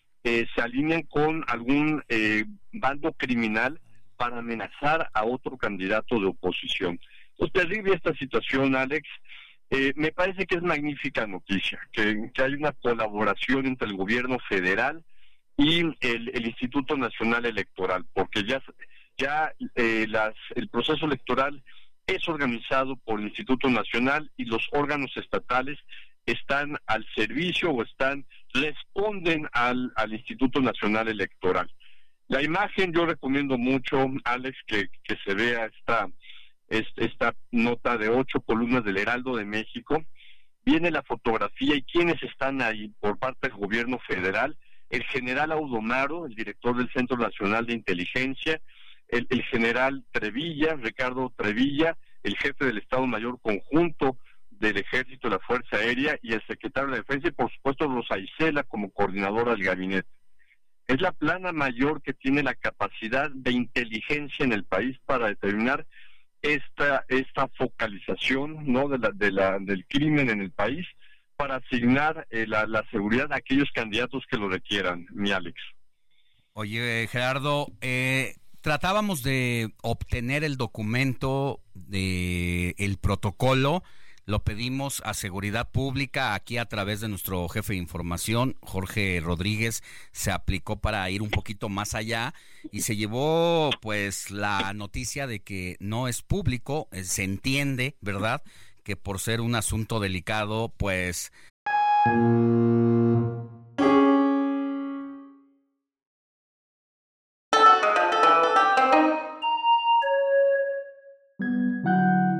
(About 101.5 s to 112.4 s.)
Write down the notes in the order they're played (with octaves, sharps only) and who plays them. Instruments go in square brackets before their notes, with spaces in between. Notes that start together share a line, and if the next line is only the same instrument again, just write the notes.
[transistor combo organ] G#5
A#2
[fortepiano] C#4 G4 G#4
[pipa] A4
F#4
G#3
F3
A4
E3
A4
G4
C4
D#4
[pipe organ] A#5
C#5
[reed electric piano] G3 B3 G#6
D3 F#3 E4 F#5 F#6 G6